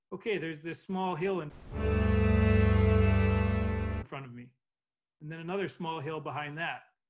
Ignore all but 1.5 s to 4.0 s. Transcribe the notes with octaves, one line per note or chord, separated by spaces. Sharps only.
D2 G2 A3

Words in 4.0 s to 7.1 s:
front of me, and then another small hill behind that,